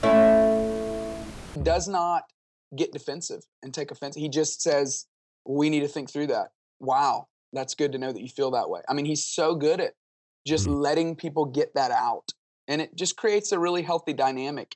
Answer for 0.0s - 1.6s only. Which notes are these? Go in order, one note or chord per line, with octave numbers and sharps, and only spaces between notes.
A3 C#4 E4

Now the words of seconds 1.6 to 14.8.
does not get defensive and take offense. He just says, "We need to think through that." Wow, that's good to know that you feel that way. I mean, he's so good at just Mhm. letting people get that out. And it just creates a really healthy dynamic